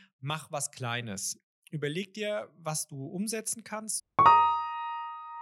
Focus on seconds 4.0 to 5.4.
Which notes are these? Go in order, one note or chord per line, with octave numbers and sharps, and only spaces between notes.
C#6
A#5 D#6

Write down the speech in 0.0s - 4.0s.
mach was Kleines. Überleg dir, was du umsetzen kannst.